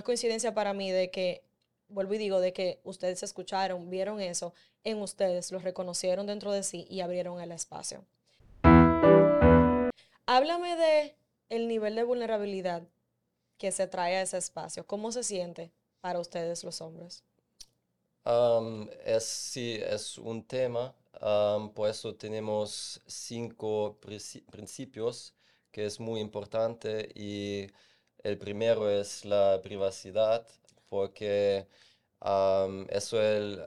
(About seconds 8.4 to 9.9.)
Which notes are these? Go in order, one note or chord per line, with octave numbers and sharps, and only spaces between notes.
E2 E4
E3 G3 D4
E2 B3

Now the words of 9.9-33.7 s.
Háblame de el nivel de vulnerabilidad que se trae a ese espacio. ¿Cómo se siente para ustedes los hombres? es, sí, es un tema. por eso tenemos cinco principios que es muy importante y el primero es la privacidad porque eso el,